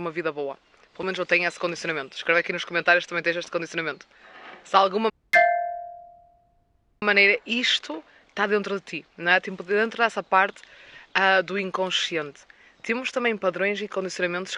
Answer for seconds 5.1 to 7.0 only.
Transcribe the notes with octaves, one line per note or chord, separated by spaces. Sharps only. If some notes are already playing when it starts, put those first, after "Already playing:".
E5 F5 G6 A6 C7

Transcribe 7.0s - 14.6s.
maneira isto está dentro de ti, não é? Tipo, dentro dessa parte uh, do inconsciente. Temos também padrões e condicionamentos